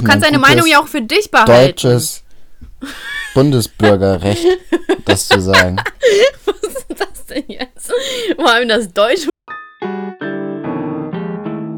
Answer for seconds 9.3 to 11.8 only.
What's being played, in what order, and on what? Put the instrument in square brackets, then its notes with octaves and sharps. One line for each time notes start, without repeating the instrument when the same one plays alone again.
[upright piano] D#6 A6
[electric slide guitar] G3 G#4 [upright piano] F#4
[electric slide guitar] D3 E4 [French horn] G3 [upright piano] G6 A6
[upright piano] F2 B2 C#4 [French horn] D#3
[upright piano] D#2 [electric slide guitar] F3 G4 [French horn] G#3
[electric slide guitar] D#3 A3 E4